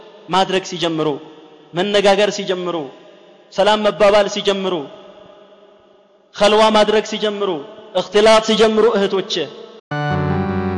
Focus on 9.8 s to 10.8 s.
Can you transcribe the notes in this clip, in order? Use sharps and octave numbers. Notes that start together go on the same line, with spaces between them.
D3 F#5
F#2
G3
F#2